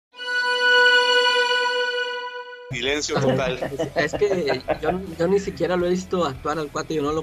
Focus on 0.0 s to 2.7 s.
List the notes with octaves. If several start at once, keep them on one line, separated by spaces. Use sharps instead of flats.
B4 F#6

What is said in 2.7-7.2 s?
Silencio total. Es que yo, yo ni siquiera lo he visto actuar al cuate, yo no lo